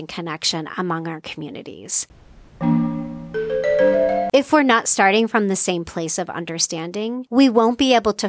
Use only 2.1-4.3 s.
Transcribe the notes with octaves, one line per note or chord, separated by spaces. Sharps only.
E3 A#3 D4
A4
C5
D5
G3 D4 C5
E5
F5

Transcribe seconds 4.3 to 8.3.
If we're not starting from the same place of understanding, we won't be able to